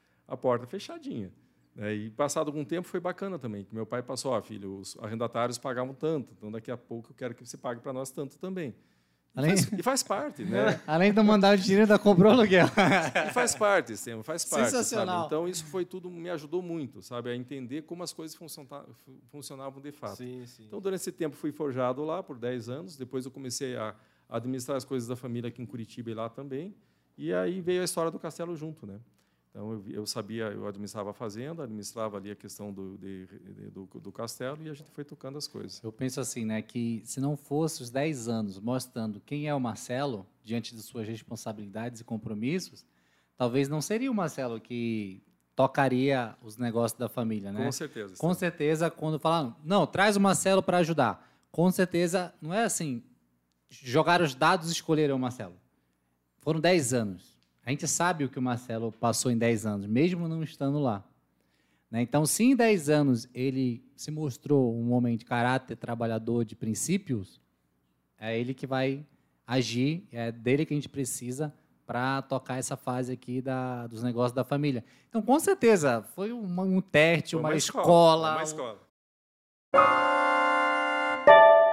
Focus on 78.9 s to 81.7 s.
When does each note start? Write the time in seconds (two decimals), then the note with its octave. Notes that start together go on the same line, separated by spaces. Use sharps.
79.74 C4 D4 C#5 F5 C#6 D#6
81.27 D5 E5 A5 A#6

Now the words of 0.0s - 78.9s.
a porta fechadinha. É, e passado algum tempo foi bacana também, que meu pai passou, ó, filho, os arrendatários pagavam tanto, então daqui a pouco eu quero que você pague para nós tanto também. Além, Faz- e faz parte, né? além de mandar o dinheiro, ainda comprou aluguel. E faz parte, Estevam, faz parte. Sensacional. sabe? Então, isso foi tudo, me ajudou muito, sabe? A entender como as coisas funciona- fu- funcionavam de fato. Sim, sim. Então, durante esse tempo, fui forjado lá por 10 anos. Depois, eu comecei a administrar as coisas da família aqui em Curitiba e lá também. E aí veio a história do castelo junto, né? Então, eu, eu sabia, eu administrava a fazenda, administrava ali a questão do, de- de- do, do castelo e a gente foi tocando as coisas. Eu penso assim, né, que se não fosse os 10 anos mostrando quem é o Marcelo diante de suas responsabilidades e compromissos, talvez não seria o Marcelo que tocaria os negócios da família, né? Com certeza. Com certeza, quando falam, não, traz o Marcelo para ajudar. Com certeza, não é assim, jogar os dados e escolheram o Marcelo. Foram 10 anos. A gente sabe o que o Marcelo passou em 10 anos, mesmo não estando lá. Né? Então, se em 10 anos ele se mostrou um homem de caráter, trabalhador, de princípios, é ele que vai agir, é dele que a gente precisa para tocar essa fase aqui da, dos negócios da família. Então, com certeza, foi uma- um teste, Foi uma, uma escola, escola, uma escola.